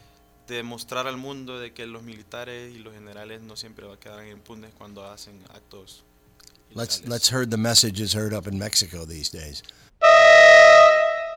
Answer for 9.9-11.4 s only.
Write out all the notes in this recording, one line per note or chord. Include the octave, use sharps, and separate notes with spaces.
D#5 E5